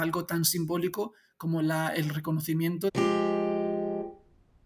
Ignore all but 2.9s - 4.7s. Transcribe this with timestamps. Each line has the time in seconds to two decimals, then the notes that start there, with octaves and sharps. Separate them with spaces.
2.95 F3 G#3 G4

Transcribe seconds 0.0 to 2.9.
algo tan simbólico como el reconocimiento